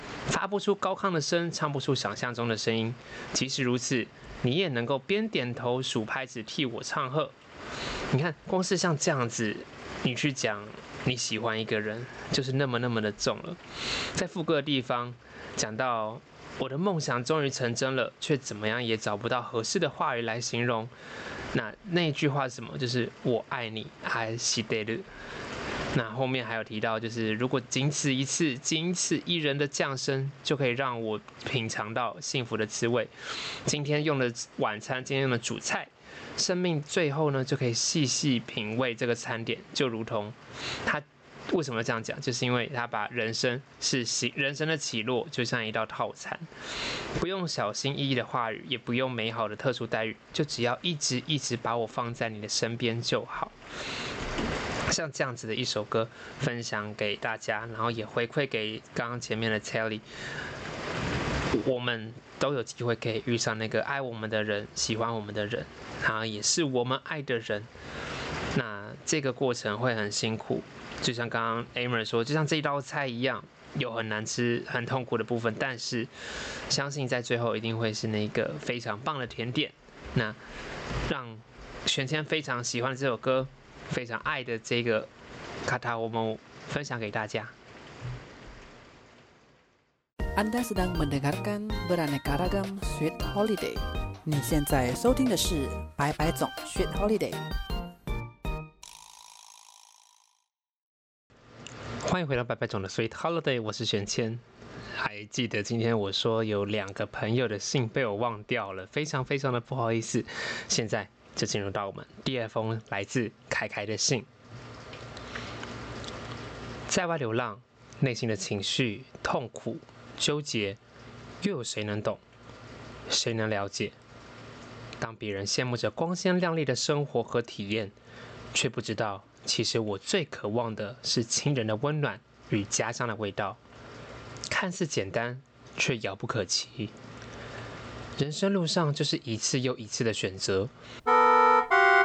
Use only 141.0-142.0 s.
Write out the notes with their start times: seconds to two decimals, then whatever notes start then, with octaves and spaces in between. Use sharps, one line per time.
141.07 B3 A4 A#4
141.71 F#4 G4 F5 F#5 C6